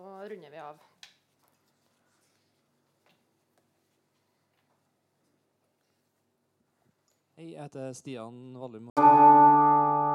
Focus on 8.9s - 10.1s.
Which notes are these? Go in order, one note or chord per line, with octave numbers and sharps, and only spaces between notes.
D3 D4 G#4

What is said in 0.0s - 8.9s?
runder vi av. Hei, jeg heter Stian Vallum